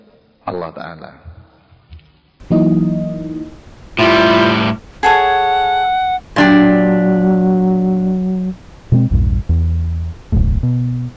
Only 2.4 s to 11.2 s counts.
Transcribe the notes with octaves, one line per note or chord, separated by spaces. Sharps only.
E3 F#3 A#3 D#4 E4 D#5
A2 G3 E4 F4 G4
G#4 A4 C#5 F#5
A#2 F#3 D4 G4
B2 G#3 A3 C4
A#1 E2 G2 A#2
E2
D1 B1 F#2 A2
B2